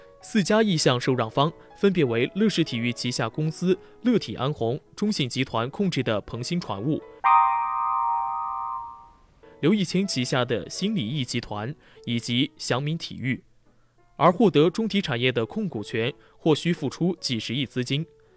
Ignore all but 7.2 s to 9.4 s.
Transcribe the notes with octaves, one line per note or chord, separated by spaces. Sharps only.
G5 A#5 C6 D6 D#6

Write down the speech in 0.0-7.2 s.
四家意向受让方分别为乐视体育旗下公司乐体安红、中信集团控制的鹏鑫船务、